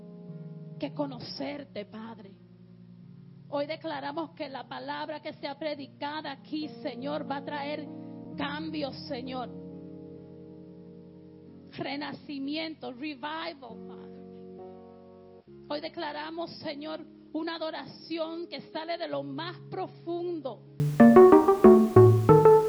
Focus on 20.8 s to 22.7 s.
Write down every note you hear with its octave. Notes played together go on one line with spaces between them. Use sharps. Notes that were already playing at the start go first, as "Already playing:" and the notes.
Already playing: D3
A#3 D5
F#4
D#4 G4
G4
A3 F#4
A2 F#4
D#3 A4
A4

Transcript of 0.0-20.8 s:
que conocerte, Padre. Hoy declaramos que la palabra que sea predicada aquí, Señor, va a traer cambios, Señor renacimiento, revival, Padre. Hoy declaramos, Señor, una adoración que sale de lo más profundo